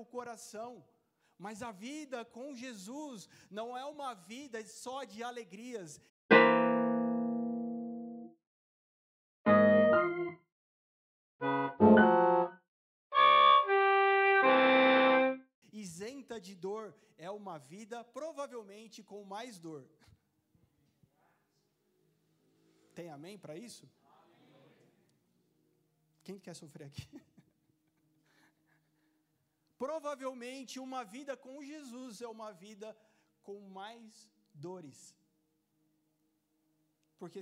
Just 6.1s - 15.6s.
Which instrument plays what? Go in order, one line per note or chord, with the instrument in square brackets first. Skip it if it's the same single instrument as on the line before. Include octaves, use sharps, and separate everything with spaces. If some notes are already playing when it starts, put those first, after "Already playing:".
[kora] E3 A#3 B4 C5
[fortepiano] G#2 [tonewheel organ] E3 A#3 [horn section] D#5
[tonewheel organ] E3 F4 C6 [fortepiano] F6
[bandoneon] C#3 B4
[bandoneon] G2 F3 [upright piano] G#3 A3 C5
[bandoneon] F3 F#3 [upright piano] F#6
[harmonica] D5 C#6
G4
E3 C4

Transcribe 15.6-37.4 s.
isenta de dor, é uma vida provavelmente com mais dor. Tem amém para isso? Quem quer sofrer aqui? Provavelmente uma vida com Jesus é uma vida com mais dores. Porque